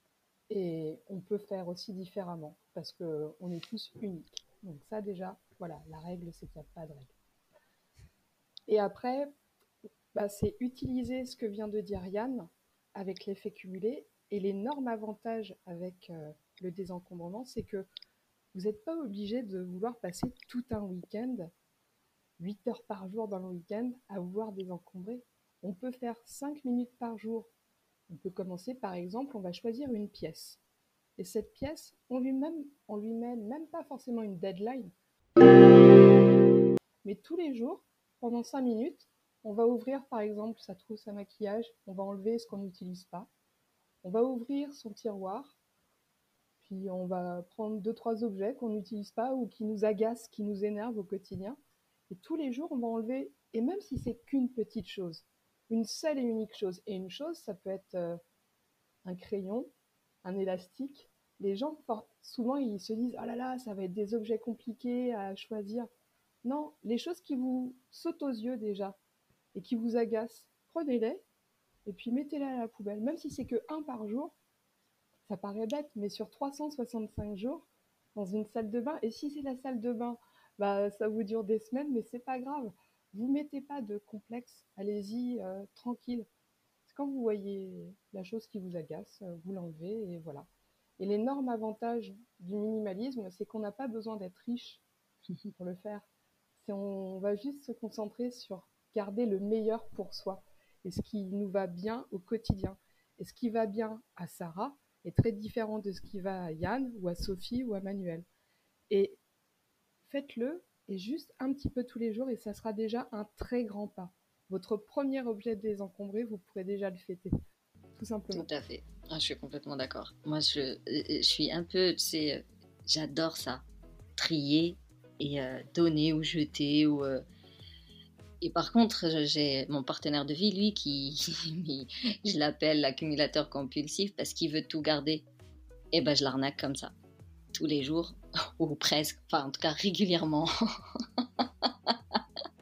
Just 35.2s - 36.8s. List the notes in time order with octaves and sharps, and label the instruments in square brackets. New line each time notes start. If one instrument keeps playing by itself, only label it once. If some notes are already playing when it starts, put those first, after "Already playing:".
[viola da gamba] C3 G3 C4 [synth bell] F4 A#4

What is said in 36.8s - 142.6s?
mais tous les jours, pendant 5 minutes, on va ouvrir par exemple sa trousse à maquillage, on va enlever ce qu'on n'utilise pas, on va ouvrir son tiroir, puis on va prendre deux trois objets qu'on n'utilise pas ou qui nous agacent, qui nous énervent au quotidien, et tous les jours on va enlever, et même si c'est qu'une petite chose, une seule et unique chose, et une chose ça peut être euh, un crayon, un élastique. Les gens souvent ils se disent ah là là ça va être des objets compliqués à choisir. Non, les choses qui vous sautent aux yeux déjà et qui vous agacent, prenez-les et puis mettez-les à la poubelle. Même si c'est que un par jour, ça paraît bête, mais sur 365 jours, dans une salle de bain, et si c'est la salle de bain, bah ça vous dure des semaines, mais c'est pas grave. Vous mettez pas de complexe, allez-y euh, tranquille. C'est quand vous voyez la chose qui vous agace, euh, vous l'enlevez et voilà. Et l'énorme avantage du minimalisme, c'est qu'on n'a pas besoin d'être riche pour le faire. On va juste se concentrer sur garder le meilleur pour soi et ce qui nous va bien au quotidien. Et ce qui va bien à Sarah est très différent de ce qui va à Yann ou à Sophie ou à Manuel. Et faites-le et juste un petit peu tous les jours et ça sera déjà un très grand pas. Votre premier objet désencombré, vous pourrez déjà le fêter. Tout simplement. Tout à fait. Ah, je suis complètement d'accord. Moi, je, je, suis un peu, tu sais, j'adore ça. Trier et euh, donner ou jeter ou. Euh, et par contre, j'ai mon partenaire de vie, lui, qui, je l'appelle l'accumulateur compulsif parce qu'il veut tout garder. Et ben, je l'arnaque comme ça. Tous les jours, ou presque, enfin, en tout cas, régulièrement.